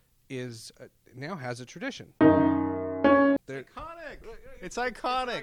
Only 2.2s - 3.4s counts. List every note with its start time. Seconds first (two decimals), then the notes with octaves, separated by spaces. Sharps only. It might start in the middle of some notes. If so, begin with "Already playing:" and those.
2.21 F#2 D#3 D#4
3.04 C#4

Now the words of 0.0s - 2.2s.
is uh, now has a tradition.